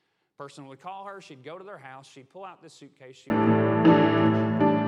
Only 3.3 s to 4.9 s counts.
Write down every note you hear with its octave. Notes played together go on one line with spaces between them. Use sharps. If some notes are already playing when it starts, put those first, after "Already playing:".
Already playing: A2 E3 G3 D4 A4
A2
E3 G3 D4 A4
A2
G3 D4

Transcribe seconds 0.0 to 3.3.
Person would call her, she'd go to their house, she'd pull out this suitcase, she